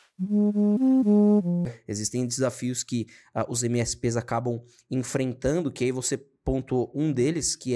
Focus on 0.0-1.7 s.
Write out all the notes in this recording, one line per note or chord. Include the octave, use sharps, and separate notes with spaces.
F#3
G#3
G#3
C4
G#3
F3